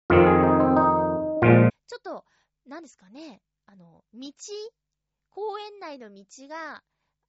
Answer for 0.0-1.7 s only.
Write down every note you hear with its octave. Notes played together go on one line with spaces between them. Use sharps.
F2 D#3 C4 F4
G#4
D#4
C4
D#4
A#2 F3 G#3 F4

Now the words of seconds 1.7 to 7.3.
ちょっと、何ですかね、あの、道、公園内の道が